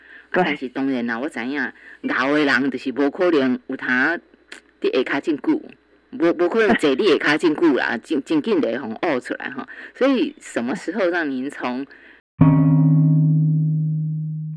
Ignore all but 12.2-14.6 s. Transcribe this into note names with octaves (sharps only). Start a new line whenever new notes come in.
D#3 C4 C#4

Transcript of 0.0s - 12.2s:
但是当然啦，我知影老的人就是无可能有他伫下卡真久，无无可能坐你下卡真久啦，真真紧的从学出来哈。所以什么时候让您从